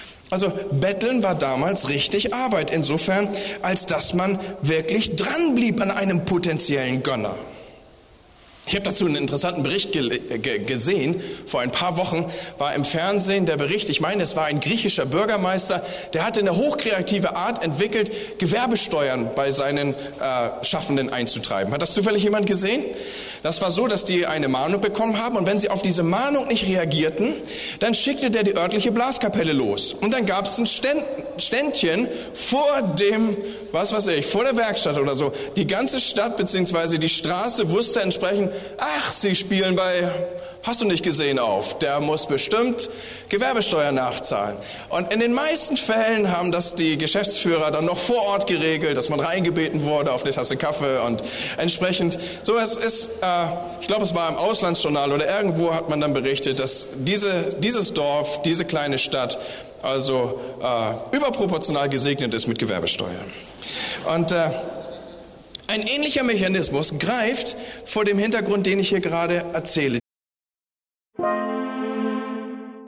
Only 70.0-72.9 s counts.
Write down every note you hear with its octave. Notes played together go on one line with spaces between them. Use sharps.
A3 C4 F4 D#5